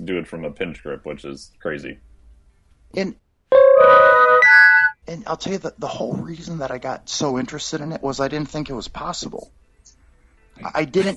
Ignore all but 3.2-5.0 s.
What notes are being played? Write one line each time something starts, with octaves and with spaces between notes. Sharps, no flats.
C5 C#5
B4 D#5 D#6
A5 F#6 G#6 B6